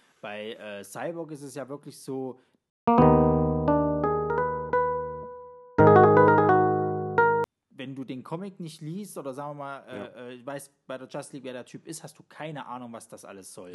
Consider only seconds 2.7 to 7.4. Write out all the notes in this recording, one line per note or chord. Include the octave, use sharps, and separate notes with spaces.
A#3
D#2 D#3 B3
D4
G#4
A#4
B4
B4
G#2 D#3 A#4
G#4
F#4
G#4
B4
A#4
G#4
F#4
A#4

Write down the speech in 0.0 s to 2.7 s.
Bei äh, Cyborg ist es ja wirklich so,